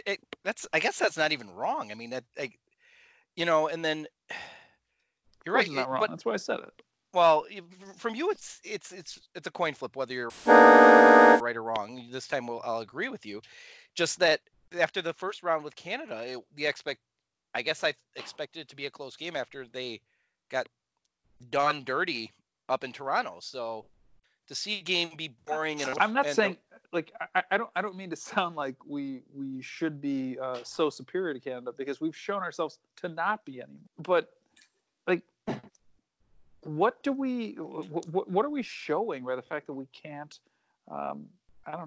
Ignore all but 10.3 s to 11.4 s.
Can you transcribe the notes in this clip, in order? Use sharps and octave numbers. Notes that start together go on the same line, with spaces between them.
A#3 B3 D4 D#4 G#4